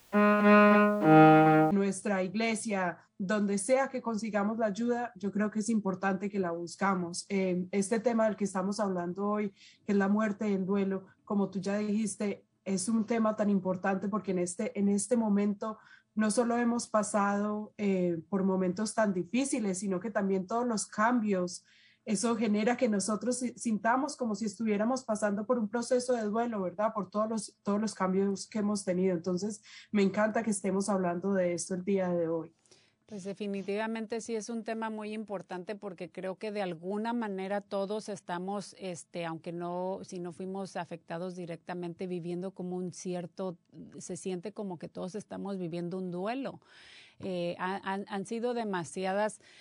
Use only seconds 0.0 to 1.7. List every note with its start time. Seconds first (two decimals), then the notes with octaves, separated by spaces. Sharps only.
0.13 G#3
0.43 G#3
1.04 D#3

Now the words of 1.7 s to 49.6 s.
nuestra iglesia, donde sea que consigamos la ayuda, yo creo que es importante que la buscamos. Eh, este tema del que estamos hablando hoy, que es la muerte el duelo, como tú ya dijiste, es un tema tan importante porque en este, en este momento no solo hemos pasado eh, por momentos tan difíciles, sino que también todos los cambios, eso genera que nosotros sintamos como si estuviéramos pasando por un proceso de duelo, ¿verdad? Por todos los, todos los cambios que hemos tenido. Entonces, me encanta que estemos hablando de esto el día de hoy. Pues definitivamente sí es un tema muy importante porque creo que de alguna manera todos estamos, este, aunque no, si no fuimos afectados directamente, viviendo como un cierto, se siente como que todos estamos viviendo un duelo. Eh, han, han, sido demasiadas